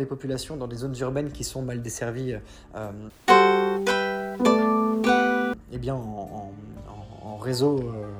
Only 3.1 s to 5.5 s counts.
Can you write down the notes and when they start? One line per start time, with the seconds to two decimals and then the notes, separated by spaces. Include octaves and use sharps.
3.28 G3 F#4 A4 C5
3.87 B4 E5 G5 B5
4.40 B3
4.45 A3 D5 A5 D6
5.04 B3 G4 B4 F#5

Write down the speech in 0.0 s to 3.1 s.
des populations dans des zones urbaines qui sont mal desservies euh,